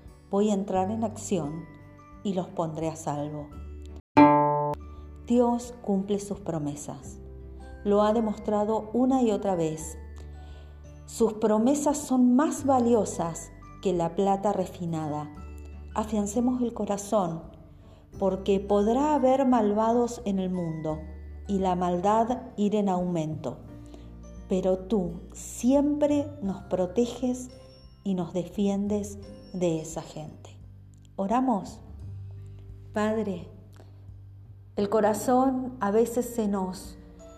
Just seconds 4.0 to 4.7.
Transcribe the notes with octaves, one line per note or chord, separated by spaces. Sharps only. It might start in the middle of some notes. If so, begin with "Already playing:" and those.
D3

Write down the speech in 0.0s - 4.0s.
Voy a entrar en acción y los pondré a salvo.